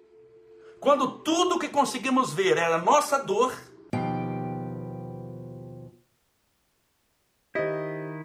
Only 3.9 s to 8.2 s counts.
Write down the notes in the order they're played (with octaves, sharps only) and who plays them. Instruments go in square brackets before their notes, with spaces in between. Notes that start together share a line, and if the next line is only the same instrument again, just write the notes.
[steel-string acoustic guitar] D#2 B2 F3 G4 G5
[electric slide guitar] D#3 E4 [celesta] G4 C5 [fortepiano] D#5